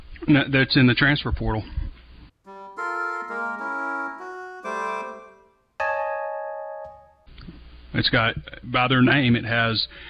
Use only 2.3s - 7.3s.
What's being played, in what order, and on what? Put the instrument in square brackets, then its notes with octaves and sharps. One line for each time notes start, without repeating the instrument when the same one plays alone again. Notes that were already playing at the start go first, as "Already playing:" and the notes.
[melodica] G3
F4 A4 A#4 C6
G#3 A#3 A#4
C#4 E4 A#4
F#4
G3 A3 C5 D6
[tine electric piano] C#5 D#5 G#5 A5